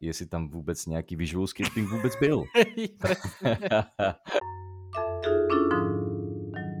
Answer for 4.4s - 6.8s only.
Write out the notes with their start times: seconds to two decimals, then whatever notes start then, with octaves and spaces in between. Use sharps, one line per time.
4.41 F#2
4.93 F2 A4 E5 D6
5.23 D#4 F4 F#4 G#4 A4 E5
5.50 C#4 D4 E4 F4 A4
5.71 G#2 D3 F3 D#6
6.54 D#3 F#3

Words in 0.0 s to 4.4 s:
jestli tam vůbec nějaký visual scripting vůbec byl.